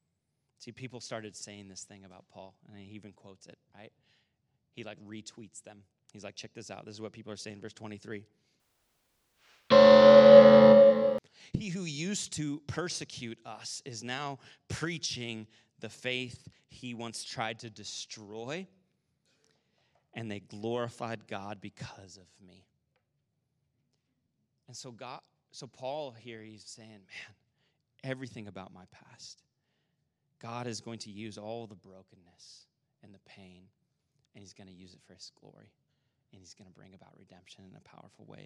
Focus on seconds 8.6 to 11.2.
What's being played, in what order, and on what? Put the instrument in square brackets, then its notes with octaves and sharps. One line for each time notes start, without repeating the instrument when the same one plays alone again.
[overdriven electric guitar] A3 C5 [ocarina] C#5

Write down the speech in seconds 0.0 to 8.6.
See, people started saying this thing about Paul, and he even quotes it, right? He like retweets them. He's like, check this out. This is what people are saying, verse 23.